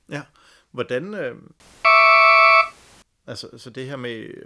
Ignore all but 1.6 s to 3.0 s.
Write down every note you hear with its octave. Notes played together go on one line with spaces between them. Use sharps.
E5 C#6 D6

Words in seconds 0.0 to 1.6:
Ja, hvordan, øh,